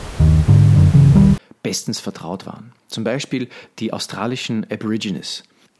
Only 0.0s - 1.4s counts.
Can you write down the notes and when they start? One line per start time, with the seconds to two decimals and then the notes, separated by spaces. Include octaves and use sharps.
0.20 G1 D#2 D#3
0.48 G#2 D3
0.76 F#2 D3
0.94 G1 C2 C#3 E3
1.12 E1 C2 D#3 G3